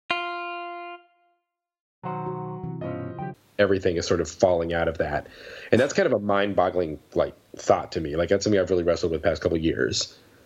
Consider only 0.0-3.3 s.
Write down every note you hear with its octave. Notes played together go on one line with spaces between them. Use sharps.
F4
B1 D#3 F#3 C5 F#5
F#4
C3 E3
G2 B2 C#4 F4 C5 D#5
D3 F#3 G4 G5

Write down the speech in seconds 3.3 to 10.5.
everything is sort of falling out of that, and that's kind of a mind-boggling like thought to me. Like that's something I've really wrestled with the past couple years.